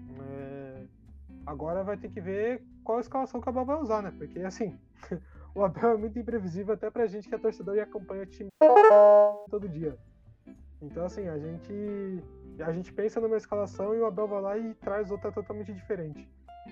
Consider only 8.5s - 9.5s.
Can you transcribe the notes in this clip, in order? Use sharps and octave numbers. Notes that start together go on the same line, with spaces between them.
D#4
B3
G#4
A4
G#3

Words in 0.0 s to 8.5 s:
É... Agora vai ter que ver qual escalação que a Abel vai usar, né? Porque, assim, o Abel é muito imprevisível até pra gente que é torcedor e acompanha o time